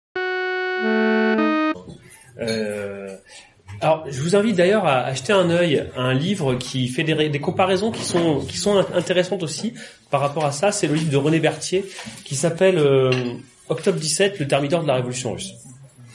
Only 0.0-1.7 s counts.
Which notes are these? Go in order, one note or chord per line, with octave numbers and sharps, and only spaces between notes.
F#4
A3
D#4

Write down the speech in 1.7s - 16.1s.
hein. Euh, alors, je vous invite d'ailleurs à acheter un œil à un livre qui fait des, comparaisons qui sont qui sont int- intéressantes aussi par rapport à ça. C'est le livre de René Berthier qui s'appelle euh, Octobre 17, le thermidor de la révolution russe.